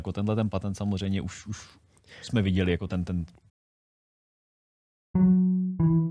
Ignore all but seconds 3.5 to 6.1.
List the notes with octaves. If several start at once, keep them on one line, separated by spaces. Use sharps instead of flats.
F#3
E3